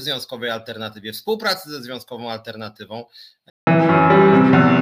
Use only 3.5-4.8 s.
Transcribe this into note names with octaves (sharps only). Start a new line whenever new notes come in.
E3
F#2
G3
C3
E2